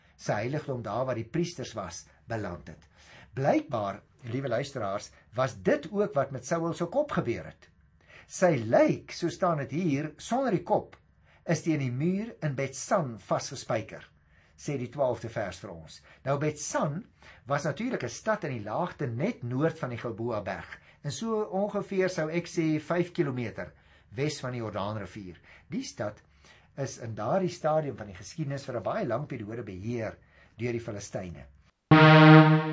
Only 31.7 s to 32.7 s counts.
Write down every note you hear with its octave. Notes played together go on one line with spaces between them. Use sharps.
D#3